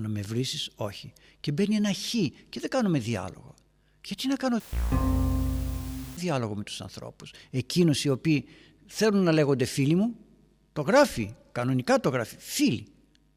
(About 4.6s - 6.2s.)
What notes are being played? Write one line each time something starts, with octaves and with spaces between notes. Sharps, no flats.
A#1
F1 C3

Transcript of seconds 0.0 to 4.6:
να με βρίζεις, όχι. Και μπαίνει ένα χ και δεν κάνουμε διάλογο. Γιατί να κάνω